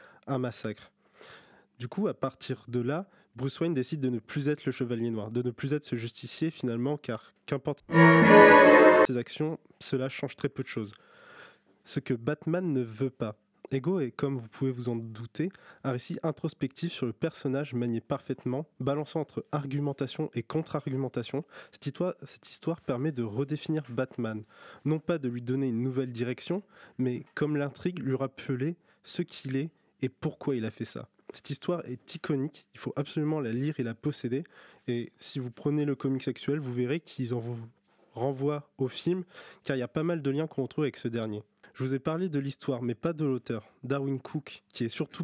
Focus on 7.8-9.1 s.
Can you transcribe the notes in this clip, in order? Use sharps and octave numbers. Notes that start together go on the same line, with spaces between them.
E3 A#4 C#5
D4 G#4 B4 C#5 D#5
D#4 F#4 A4 C5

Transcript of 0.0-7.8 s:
un massacre. Du coup, à partir de là, Bruce Wayne décide de ne plus être le chevalier noir, de ne plus être ce justicier finalement, car qu'importe